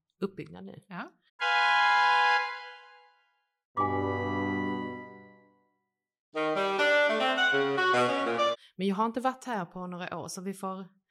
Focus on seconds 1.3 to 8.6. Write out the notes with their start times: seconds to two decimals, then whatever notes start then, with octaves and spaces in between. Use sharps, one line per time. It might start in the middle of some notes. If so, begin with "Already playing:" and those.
1.41 B4 F5 G#5 C6
3.77 G2 B2 G#5 B5 D6
6.35 D#3
6.55 G3
6.79 D4
7.08 A3
7.20 C4
7.37 F#5
7.52 C#3
7.77 F#4
7.93 B2
8.07 C#4
8.25 A#2
8.38 D5